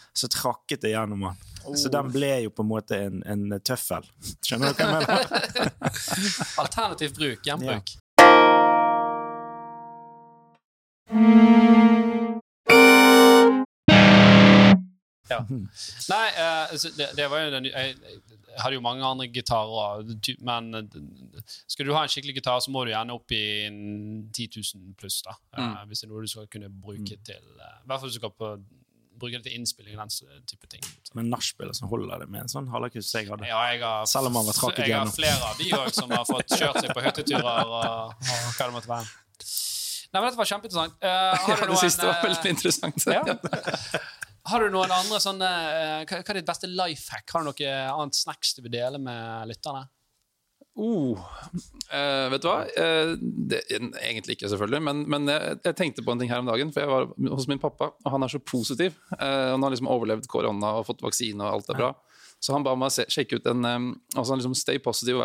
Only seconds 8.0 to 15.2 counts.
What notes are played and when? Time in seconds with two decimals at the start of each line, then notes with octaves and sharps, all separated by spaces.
8.18 D#3 F3 A#3
11.09 A3 A#3
12.70 G#3 C4 A#4 D5 F#5 D7
13.89 G3 D#4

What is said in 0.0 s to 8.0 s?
Så trakket det gjennom den. Så den ble jo på en måte en, en tøffel. Skjønner du hva jeg mener? Alternativ bruk, gjenbruk.